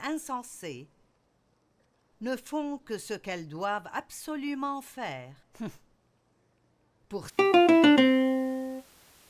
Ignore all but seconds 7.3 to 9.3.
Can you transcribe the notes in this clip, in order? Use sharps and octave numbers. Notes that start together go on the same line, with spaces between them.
G4
F4
E4
D4
C4